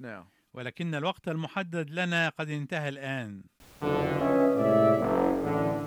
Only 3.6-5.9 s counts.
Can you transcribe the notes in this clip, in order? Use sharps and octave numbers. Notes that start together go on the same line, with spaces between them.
F#1 F2 D3
C#4 F4 B4 D#5 E5
A2 C3 G#3 C#5 D5 E5
F#1
A1 D3